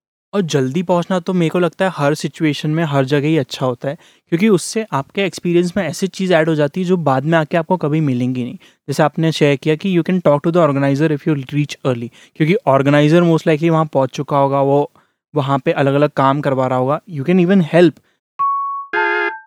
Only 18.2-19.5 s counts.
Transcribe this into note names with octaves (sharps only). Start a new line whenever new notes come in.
C#6
F4 G#4 A5 G6